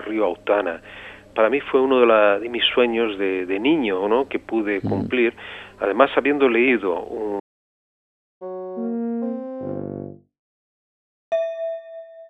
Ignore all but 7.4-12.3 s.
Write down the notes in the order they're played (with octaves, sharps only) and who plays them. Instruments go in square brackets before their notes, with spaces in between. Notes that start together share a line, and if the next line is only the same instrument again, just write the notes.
[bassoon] F#3
[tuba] A#3
[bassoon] C4
[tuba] G1
[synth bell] E5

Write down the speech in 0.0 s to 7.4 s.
el río Autana. Para mí fue uno de, de mis sueños de, niño, ¿no? Que pude mm. cumplir. Además, habiendo leído